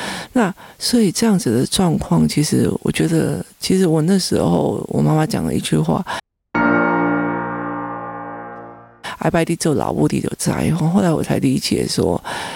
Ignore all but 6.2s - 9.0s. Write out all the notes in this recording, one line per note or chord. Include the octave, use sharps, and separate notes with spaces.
A#1 A#2 D4 A#5 F6 C#7